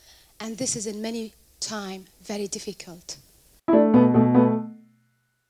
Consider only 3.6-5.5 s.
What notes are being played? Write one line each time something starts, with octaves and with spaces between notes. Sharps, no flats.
E4
A3 D4
B2 B3
B2 A3
A3 B3